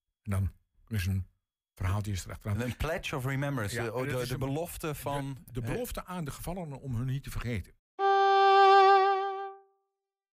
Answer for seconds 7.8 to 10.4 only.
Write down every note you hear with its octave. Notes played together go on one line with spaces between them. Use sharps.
G4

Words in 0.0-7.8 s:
En dan is een verhaaltje is erachteraan. Een pledge of remembrance. Ja, de, dat de, is de een- belofte van... De, de belofte aan de gevallenen om hun niet te vergeten.